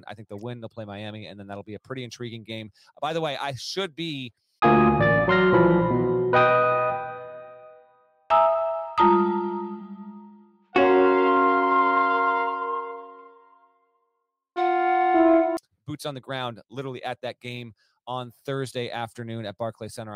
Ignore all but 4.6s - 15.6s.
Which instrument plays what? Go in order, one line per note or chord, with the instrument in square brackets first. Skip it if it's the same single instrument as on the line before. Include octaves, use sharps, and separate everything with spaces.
[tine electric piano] D2 A#3 F4 G#5 D#6
A1 D5 A6
F#3 C6 F6 A#6
B1 E3 F3 B5
B2
B4 D#5 G5 D#6
[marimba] E5 G#5 A#5 D#6 E6
G3 G#3 F4 A5 A#5 D#6
[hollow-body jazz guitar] C#4 F#4 [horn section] A#4 F5 [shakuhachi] C6
[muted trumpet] F4 [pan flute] F#5
[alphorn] E4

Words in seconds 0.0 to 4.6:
I think they'll win. They'll play Miami, and then that'll be a pretty intriguing game. By the way, I should be